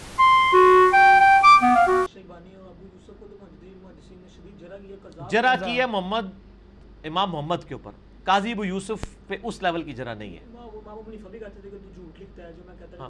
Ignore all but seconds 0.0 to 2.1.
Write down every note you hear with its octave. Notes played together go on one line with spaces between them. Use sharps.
C6
F#4
G5
G5
D6
B3
F5
F#4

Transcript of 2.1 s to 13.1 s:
شدید جرا کی ہے محمد امام محمد کے اوپر۔ قاضی ابو یوسف پہ اس لیول کی جرا نہیں ہے۔ ہاں